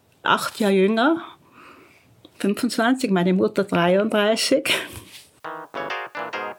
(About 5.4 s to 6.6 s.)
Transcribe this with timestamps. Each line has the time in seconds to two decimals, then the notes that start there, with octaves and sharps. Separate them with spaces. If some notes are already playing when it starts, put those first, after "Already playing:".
5.44 D#3 E3
5.74 G1 C#3 E3 C#5
5.90 F#4 G#4 A#4 C5 D5 F5
6.15 A#2 E3 D4
6.33 G#2 B2 G#4 A#4 C5 A#5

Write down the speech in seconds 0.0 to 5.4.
acht Jahre jünger, 25, meine Mutter 33.